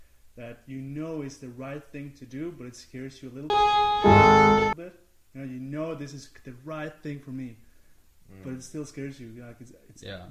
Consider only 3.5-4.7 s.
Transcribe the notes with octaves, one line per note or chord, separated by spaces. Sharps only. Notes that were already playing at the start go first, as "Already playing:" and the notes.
Already playing: G#4
G#1 G#2 G#3 A4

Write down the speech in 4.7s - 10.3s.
bit you know you know this is the right thing for me Mm. but it still scares you like it's, it's Yeah.